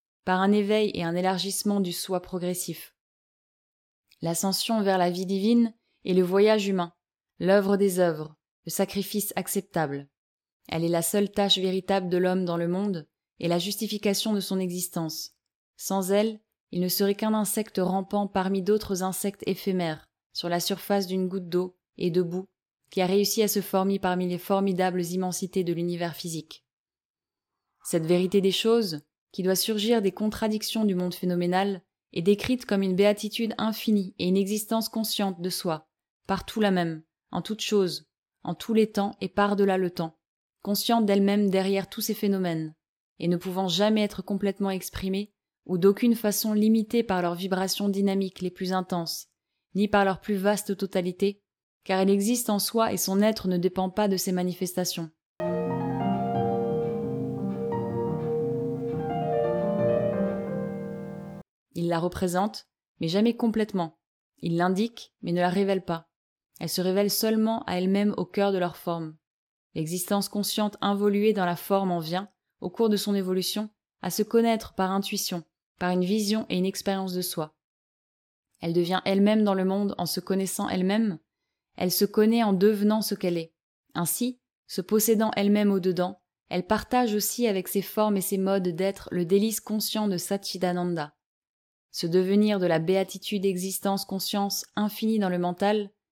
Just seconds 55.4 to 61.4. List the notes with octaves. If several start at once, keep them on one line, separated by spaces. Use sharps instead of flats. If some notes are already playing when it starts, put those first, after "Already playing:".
Already playing: F3 D#5
A#3
C3 A#5
C3 G#5
G5
G3 F5
A#3
F5
A#2 G5
A#2
D#3
G#3
C3
C3
G3
A#3
A#2 A#5
A#2
D#3
A#3
C3
C3
A#3
D#3
G5
D#3 F5
D#5
A#3
D5
F3 D5
G#3
A#2 D5
D#5
A#2 D5
G3 C5
A#3
D#3 C5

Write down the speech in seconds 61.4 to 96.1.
Il la représente, mais jamais complètement. Il l'indique, mais ne la révèle pas. Elle se révèle seulement à elle-même au cœur de leur forme. L'existence consciente involuée dans la forme en vient, au cours de son évolution, à se connaître par intuition, par une vision et une expérience de soi. Elle devient elle-même dans le monde en se connaissant elle-même, elle se connaît en devenant ce qu'elle est. Ainsi, se possédant elle-même au-dedans, elle partage aussi avec ses formes et ses modes d'être le délice conscient de Satchidananda. Ce devenir de la béatitude existence conscience infinie dans le mental,